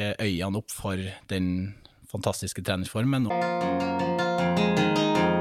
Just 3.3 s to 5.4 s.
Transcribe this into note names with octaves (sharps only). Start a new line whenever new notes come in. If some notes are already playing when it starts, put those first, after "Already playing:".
Already playing: F3 A#3
F4
F#2
A#3
F3
F4
F2
G#3
D#3
D#4
F2